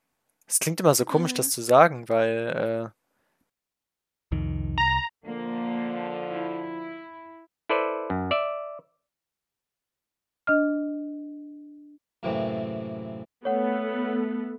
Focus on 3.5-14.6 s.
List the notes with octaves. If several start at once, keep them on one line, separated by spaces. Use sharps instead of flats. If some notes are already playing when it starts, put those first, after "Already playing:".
C2 F2 D#3
C2 A#5
D3 F3 A#3
E4
E4 A4 B4 C5 D5
F#2
D5 E5
D4 D#5 F6
F#2 A2 C3 E3 A#3 C4
A3 B3 A4 C#5 F#5